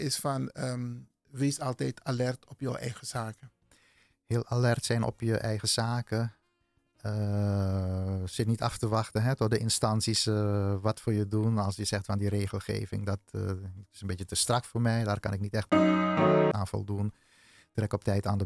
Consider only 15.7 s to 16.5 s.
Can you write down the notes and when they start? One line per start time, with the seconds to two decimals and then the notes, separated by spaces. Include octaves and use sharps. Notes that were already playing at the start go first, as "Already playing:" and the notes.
15.72 F#2 D#4
16.17 D#3 F#3 A3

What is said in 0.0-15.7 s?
is van, ehm, wees altijd alert op jouw eigen zaken. heel alert zijn op je eigen zaken. Eh, zit niet af te wachten hè, tot de instanties eh, wat voor je doen. Als je zegt van die regelgeving, dat eh, is een beetje te strak voor mij. Daar kan ik niet echt